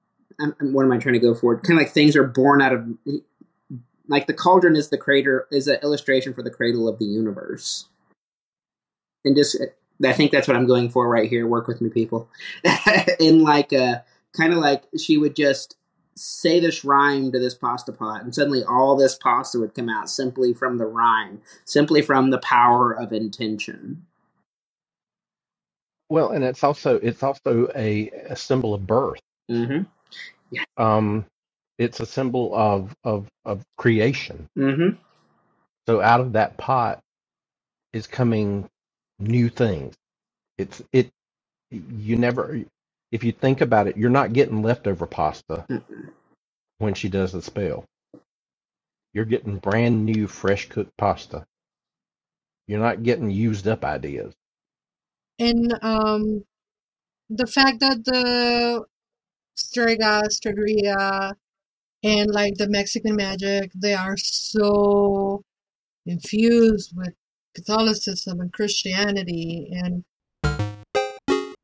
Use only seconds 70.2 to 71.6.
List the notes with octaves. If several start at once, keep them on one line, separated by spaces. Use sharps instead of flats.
C2 D3 F6
G#2
G#4 C5 G5
C#4 F#4 G#4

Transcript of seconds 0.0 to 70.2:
I'm, I'm- what am I trying to go for? Kind of like things are born out of like the cauldron is the crater is an illustration for the cradle of the universe. And just I think that's what I'm going for right here. Work with me, people. In like a kind of like she would just say this rhyme to this pasta pot, and suddenly all this pasta would come out simply from the rhyme, simply from the power of intention. Well, and it's also it's also a, a symbol of birth. Mm-hmm. Um, it's a symbol of of of creation. Mm-hmm. So out of that pot is coming new things. It's it you never if you think about it, you're not getting leftover pasta Mm-mm. when she does the spell. You're getting brand new fresh cooked pasta. You're not getting used up ideas. And um, the fact that the Strega, Stregheria, and like the Mexican magic, they are so infused with Catholicism and Christianity, and